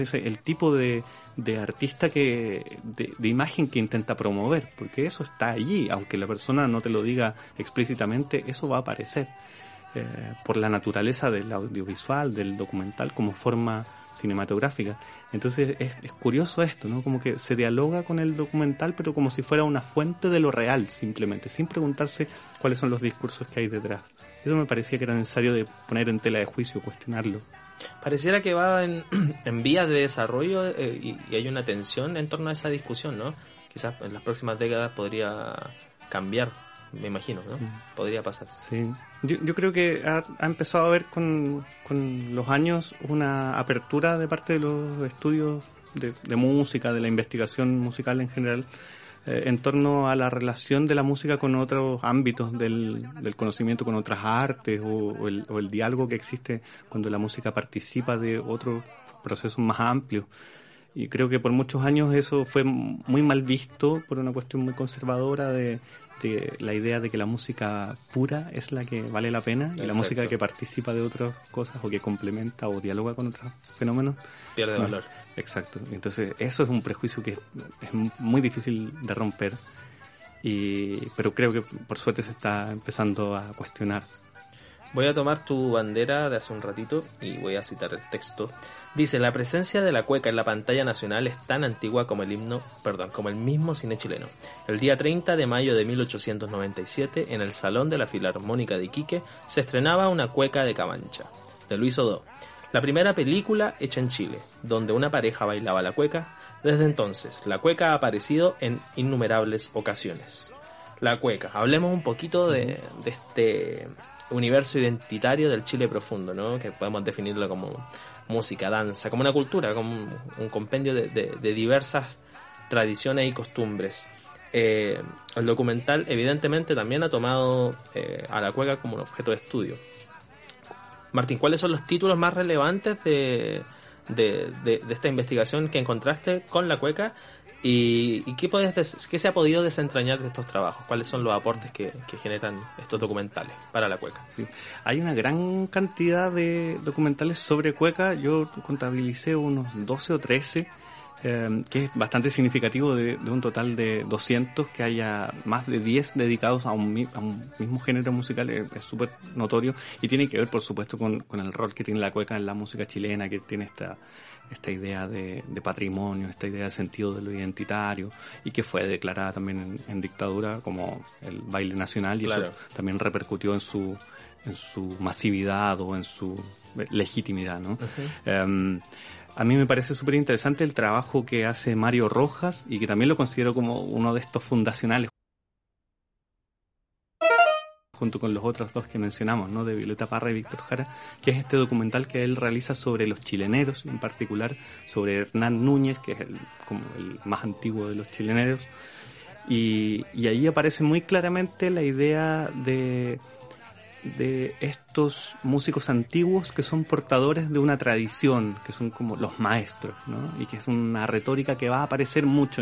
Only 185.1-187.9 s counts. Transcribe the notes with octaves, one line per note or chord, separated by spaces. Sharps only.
E5
A#4
F5
D#5